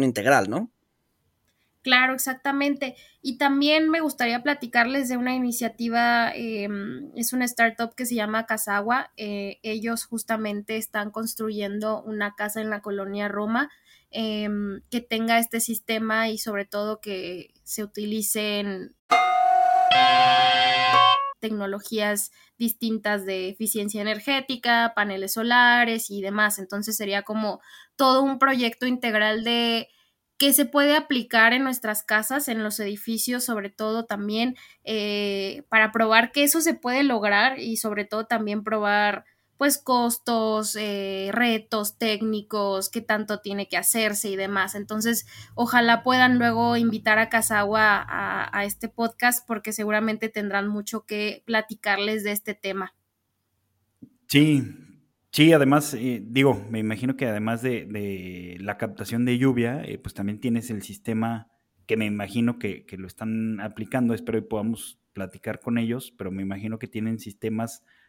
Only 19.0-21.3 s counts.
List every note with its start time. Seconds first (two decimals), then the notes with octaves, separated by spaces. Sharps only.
19.11 F5 F#5 D#6
19.92 C5 E5
20.93 C#5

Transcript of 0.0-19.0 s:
integral, ¿no? Claro, exactamente. Y también me gustaría platicarles de una iniciativa, em, es una startup que se llama Casagua. Eh, ellos justamente están construyendo una casa en la colonia Roma em, que tenga este sistema y sobre todo que se utilicen